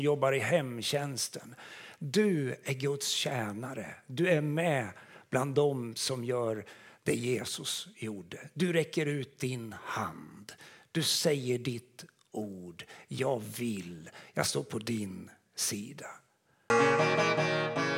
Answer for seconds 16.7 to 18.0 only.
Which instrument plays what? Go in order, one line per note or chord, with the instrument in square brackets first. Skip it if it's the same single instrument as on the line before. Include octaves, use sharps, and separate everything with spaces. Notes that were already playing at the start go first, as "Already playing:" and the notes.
Already playing: [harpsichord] A#2 A#3 C#4
[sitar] C#3
D#3 F#3
E3 G#3
D#3 F#3
C#3 E3